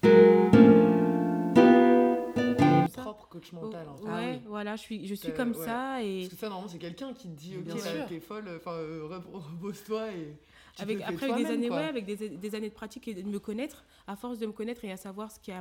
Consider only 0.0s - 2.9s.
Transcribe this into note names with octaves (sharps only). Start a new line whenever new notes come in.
F#3 G#3 F#4 A#4
F3 A3 A#3 C#4 D4
B3 D#4 F4 G4 B4
B3 D5
D3 F3 D4 G5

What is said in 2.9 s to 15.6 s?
ton ça. propre coach Oh, mental. en fait. ouais, Ah oui. voilà, je suis je suis comme ouais. ça et Parce que ça, normalement, c'est quelqu'un qui te dit Ok, t'es folle, enfin, euh, re- repose-toi et. tu te avec le après avec des années ouais, avec des, des années de pratique et de me connaître, à force de me connaître et à savoir ce qui a